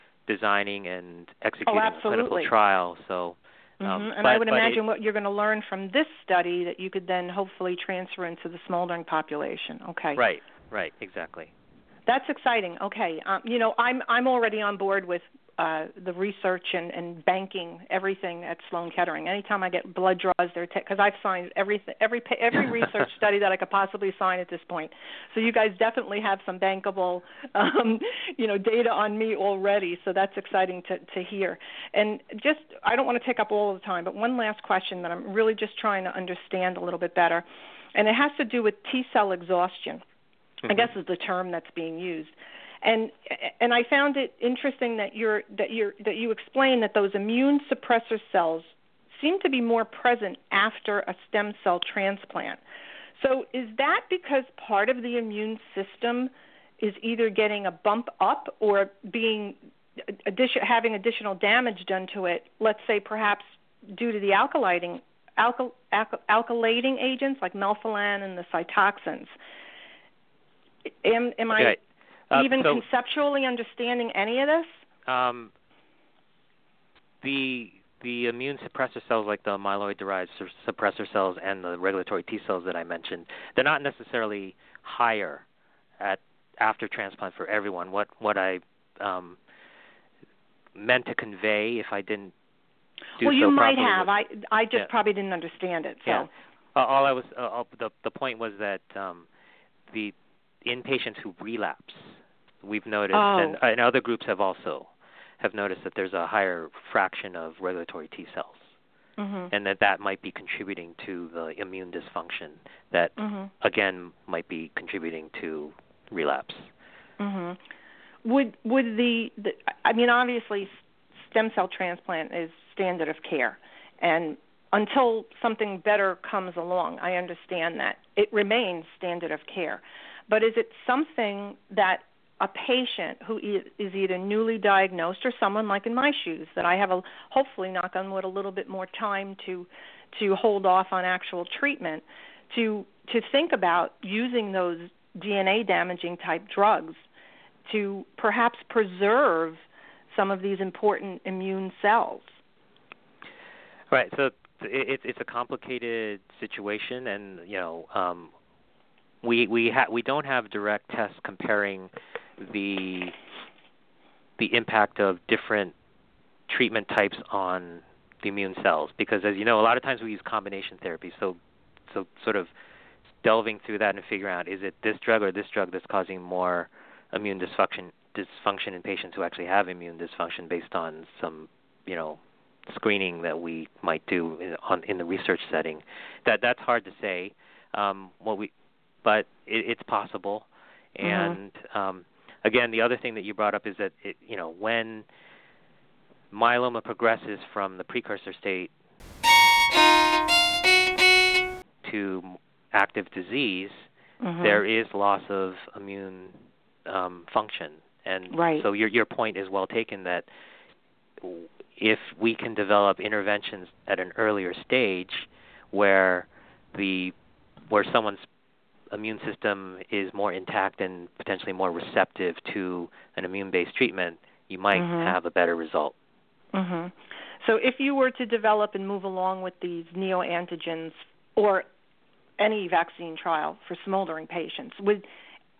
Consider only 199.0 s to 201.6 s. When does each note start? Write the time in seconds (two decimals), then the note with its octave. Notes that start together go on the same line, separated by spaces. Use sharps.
199.23 A#5 C#6
199.72 D#4 F4
200.28 F5
200.63 F#4
200.97 F#4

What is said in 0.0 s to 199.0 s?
designing and executing oh, a clinical trial so mm-hmm. um, and but, I would imagine it, what you're going to learn from this study that you could then hopefully transfer into the smoldering population. Okay. Right, right, exactly. That's exciting. Okay, um, you know, I'm I'm already on board with uh, the research and, and banking everything at Sloan Kettering. Anytime I get blood draws, they're because I've signed every every every research study that I could possibly sign at this point. So you guys definitely have some bankable, um, you know, data on me already. So that's exciting to to hear. And just I don't want to take up all the time, but one last question that I'm really just trying to understand a little bit better, and it has to do with T cell exhaustion. Mm-hmm. I guess is the term that's being used and and I found it interesting that you're that you're that you explain that those immune suppressor cells seem to be more present after a stem cell transplant. So is that because part of the immune system is either getting a bump up or being addition, having additional damage done to it? Let's say perhaps due to the alkylating alkyl, alkyl, alkylating agents like melphalan and the Cytoxans. Am, am okay. I uh, even so, conceptually understanding any of this? Um, the the immune suppressor cells, like the myeloid-derived suppressor cells and the regulatory T cells that I mentioned, they're not necessarily higher at after transplant for everyone. What what I um, meant to convey, if I didn't do well, so you might have. was, I I just yeah. probably didn't understand it. So yeah. Uh, all I was uh, the the point was that um, the in patients who relapse we've noticed, oh. and, and other groups have also have noticed that there's a higher fraction of regulatory T cells, mm-hmm. and that that might be contributing to the immune dysfunction. That mm-hmm. again might be contributing to relapse. Mm-hmm. Would would the, the I mean obviously stem cell transplant is standard of care, and until something better comes along, I understand that it remains standard of care. But is it something that a patient who is either newly diagnosed or someone like in my shoes that I have a hopefully knock on wood a little bit more time to to hold off on actual treatment to to think about using those DNA damaging type drugs to perhaps preserve some of these important immune cells. Right. So it's it's a complicated situation, and you know um, we we ha- we don't have direct tests comparing the the impact of different treatment types on the immune cells. Because as you know a lot of times we use combination therapy. So so sort of delving through that and figuring out is it this drug or this drug that's causing more immune dysfunction dysfunction in patients who actually have immune dysfunction based on some you know screening that we might do in, on in the research setting? That that's hard to say. Um, what we but it, it's possible. Mm-hmm. and um, again, the other thing that you brought up is that it, you know when myeloma progresses from the precursor state